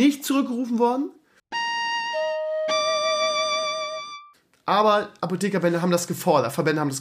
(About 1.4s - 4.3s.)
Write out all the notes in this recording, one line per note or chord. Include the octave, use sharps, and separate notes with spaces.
A#5
D#5
D6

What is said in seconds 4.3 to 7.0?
aber Apothekerbände haben das gefordert, Verbände haben das